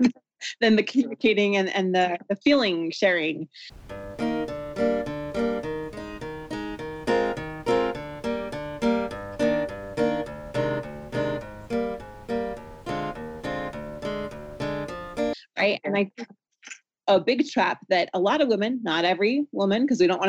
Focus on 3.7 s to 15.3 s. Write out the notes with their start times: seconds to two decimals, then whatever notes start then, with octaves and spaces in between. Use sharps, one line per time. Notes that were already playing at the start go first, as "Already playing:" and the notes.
3.89 G2
4.19 D#3 A#3 D#4
4.48 D3
4.76 G3 A#3 D4
5.06 D3
5.34 G3 A#3 D4
5.63 D#3
5.93 G#3 D#4
6.21 D#3
6.51 G#3 D#4
6.79 D#3
7.07 G#3 C4 F4 A#4
7.37 D#3
7.66 G#3 C4 F4 A#4
7.95 D3
8.24 G3 A#3
8.52 D3
8.82 G3 A#3
9.11 G2
9.39 D#3 A#3 D4
9.69 G2
9.97 D#3 A#3 D4
10.26 D2
10.54 C3 D#3 G#3 D4
10.83 D2
11.12 C3 D#3 G#3 D4
11.41 G#2
11.70 G3 A#3
12.00 G#2
12.29 G3 A#3
12.57 D#2
12.86 D3 G#3 C4 F4
13.15 D#2
13.43 D3 G#3 C4 F4
13.73 D2
14.02 D3 G#3
14.31 D2
14.60 D3 G#3
14.88 F3
15.17 A#3 D4